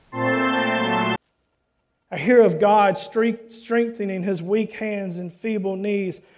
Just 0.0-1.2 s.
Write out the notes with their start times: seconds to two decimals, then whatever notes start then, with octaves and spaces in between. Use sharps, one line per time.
0.12 A#2 A3 C4 A5 C6
0.74 A#2 F#3 A3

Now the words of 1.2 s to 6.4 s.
I hear of God strengthening his weak hands and feeble knees,